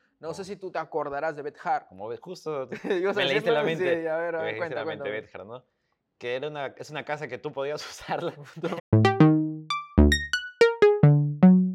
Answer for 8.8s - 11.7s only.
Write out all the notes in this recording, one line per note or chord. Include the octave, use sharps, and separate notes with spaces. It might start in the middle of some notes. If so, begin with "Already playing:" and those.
A2
G4
D#3
D6
D2
A#6
F#6
A#4
G#4
D3
F#3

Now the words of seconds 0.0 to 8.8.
No sé si tú te acordarás de BetHard. Como ves, justo me leíste la mente. sí, a ver, a me ver, leíste cuenta, la mente, ¿no? Que era una, es una casa que tú podías usarla.